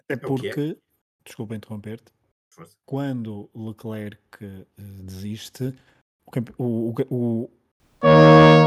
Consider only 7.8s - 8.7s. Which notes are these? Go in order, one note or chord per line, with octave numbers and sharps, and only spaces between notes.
D#3 A#3 D#4 C#5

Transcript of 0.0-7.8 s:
Até é porque, é. desculpa interromper-te, quando Leclerc uh, desiste, o, o, o,